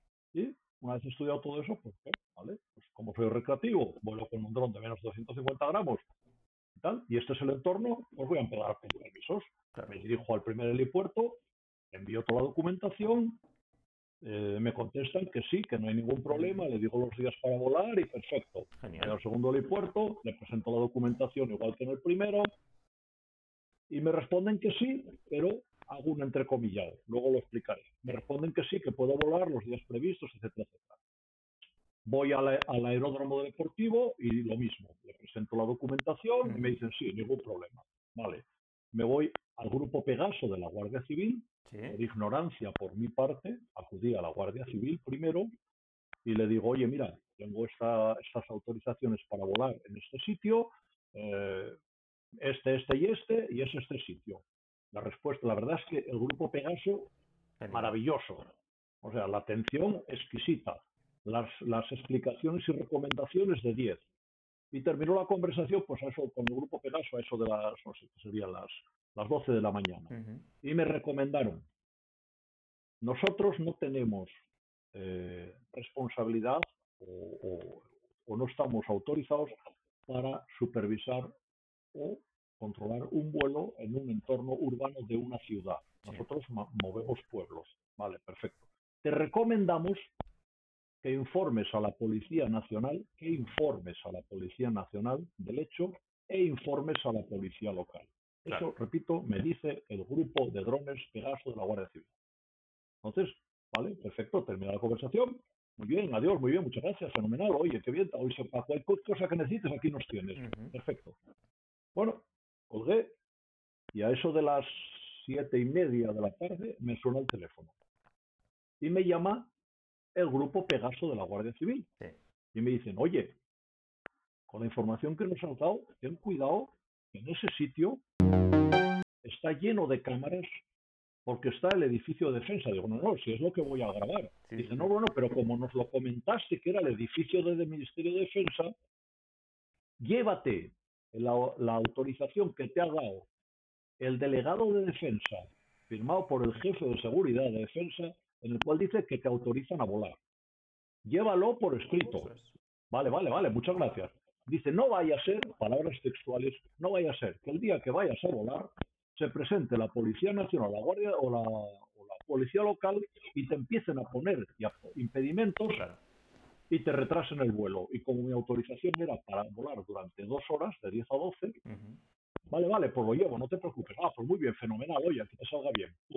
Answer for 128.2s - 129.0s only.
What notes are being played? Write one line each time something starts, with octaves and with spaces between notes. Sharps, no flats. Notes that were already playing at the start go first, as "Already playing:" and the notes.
Already playing: F#2 D#3
F#2
D#3
F#3 G5